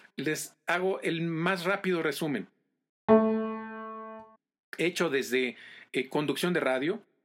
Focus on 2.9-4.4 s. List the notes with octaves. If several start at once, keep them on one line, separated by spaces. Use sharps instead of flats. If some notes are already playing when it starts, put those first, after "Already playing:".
A3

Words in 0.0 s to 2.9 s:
Les hago el más rápido resumen.